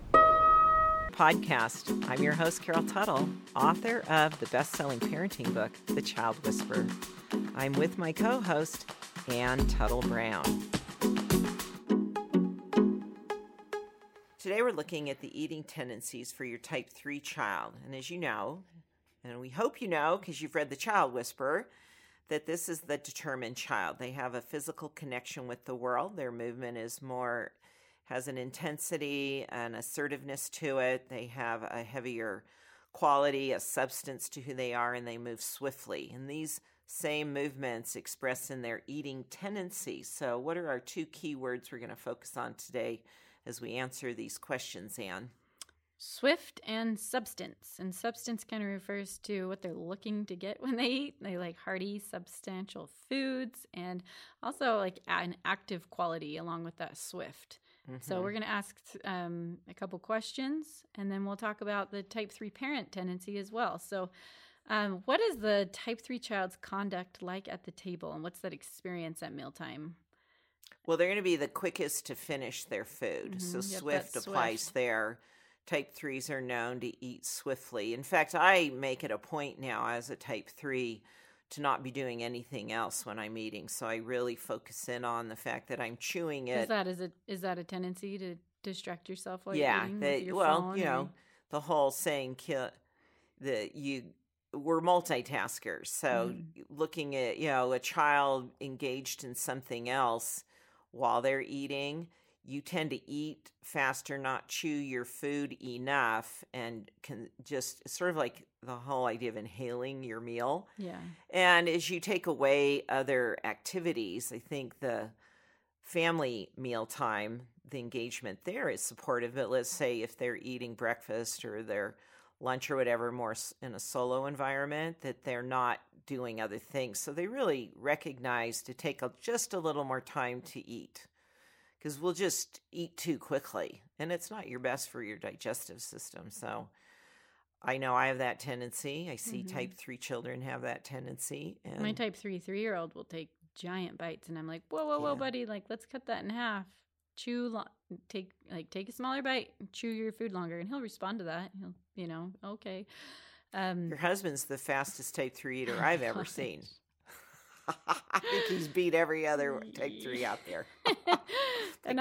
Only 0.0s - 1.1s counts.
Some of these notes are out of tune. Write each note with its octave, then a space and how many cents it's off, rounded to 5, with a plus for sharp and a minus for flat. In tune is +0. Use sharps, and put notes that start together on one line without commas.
D#5 +35